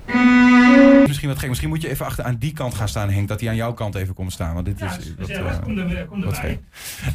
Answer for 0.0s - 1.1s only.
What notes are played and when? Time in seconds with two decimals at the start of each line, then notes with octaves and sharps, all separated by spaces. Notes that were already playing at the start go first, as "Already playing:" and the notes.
0.10 B3
0.68 C#4